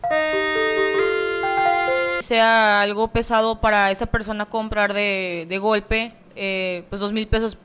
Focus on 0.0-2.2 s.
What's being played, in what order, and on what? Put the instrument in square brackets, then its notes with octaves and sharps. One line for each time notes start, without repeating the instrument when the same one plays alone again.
[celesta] F5
[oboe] D#4 [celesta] D#5
[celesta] G4
A4
G4
G4
[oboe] F4 [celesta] A4
[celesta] G5
G5
F5
C5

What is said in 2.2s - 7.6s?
sea algo pesado para esa persona comprar de, de golpe, eh, pues dos mil pesos